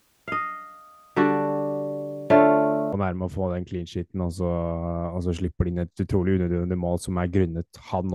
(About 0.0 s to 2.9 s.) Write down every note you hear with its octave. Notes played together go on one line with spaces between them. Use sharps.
D#5 F5
D3 G3 D4 F#4
D3 A3 F4 C#5